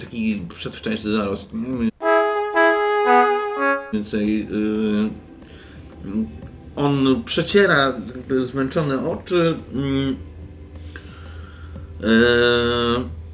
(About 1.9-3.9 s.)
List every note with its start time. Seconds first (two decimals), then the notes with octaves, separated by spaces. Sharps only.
2.03 E4 G#4
2.55 E4 G#4
3.06 B3
3.57 C#4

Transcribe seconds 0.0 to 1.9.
taki przedwcześny zarost, nie? mniej